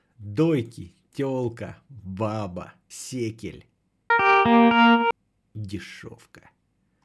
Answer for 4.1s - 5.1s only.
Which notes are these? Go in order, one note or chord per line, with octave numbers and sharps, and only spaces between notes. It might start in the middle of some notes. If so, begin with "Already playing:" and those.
Already playing: A#4
G4
A#3
A#4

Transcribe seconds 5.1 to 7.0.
дешевка,